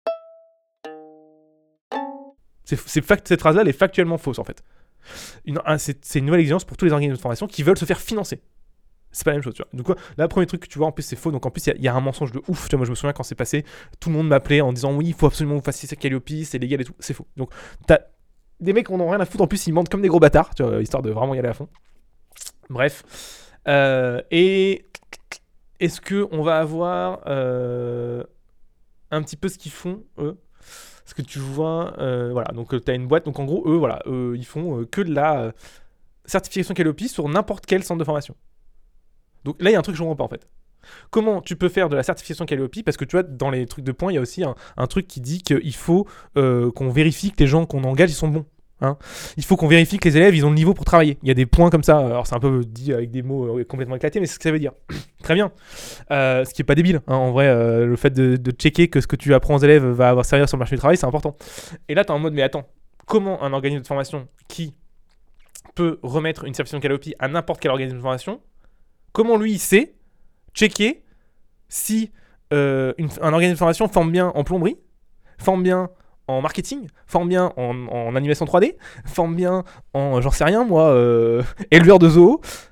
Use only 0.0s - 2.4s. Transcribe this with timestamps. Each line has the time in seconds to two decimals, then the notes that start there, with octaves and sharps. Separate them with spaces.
0.07 E5
0.85 D#3
1.92 C4 C#4 A5